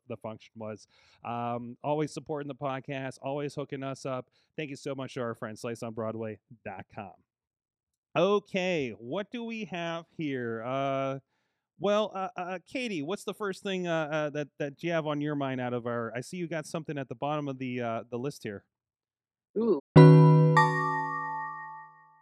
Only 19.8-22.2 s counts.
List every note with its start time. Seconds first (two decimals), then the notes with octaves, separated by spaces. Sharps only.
19.96 D#3 C#4 F#4 B4 B5
20.57 A5 C#6 D6 A#6